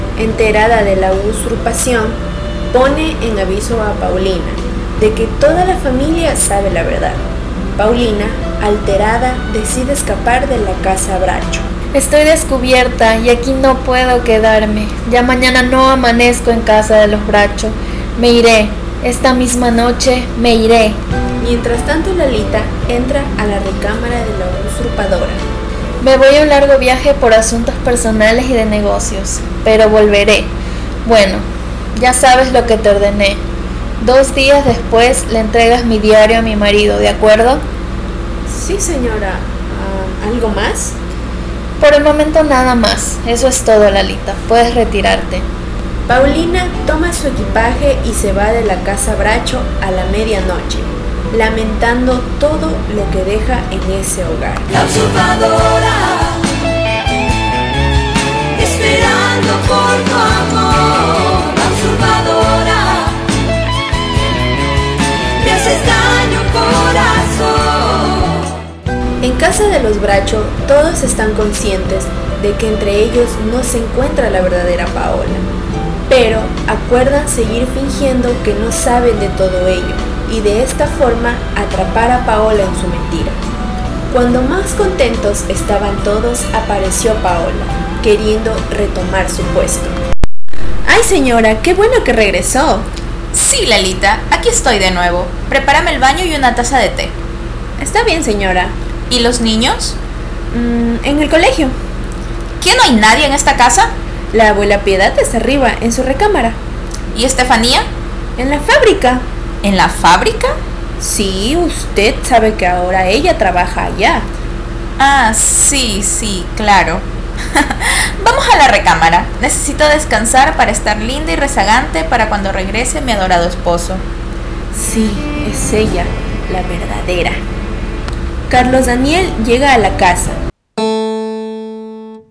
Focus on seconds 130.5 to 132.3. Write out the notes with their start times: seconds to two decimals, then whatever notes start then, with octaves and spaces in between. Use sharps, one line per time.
130.78 A3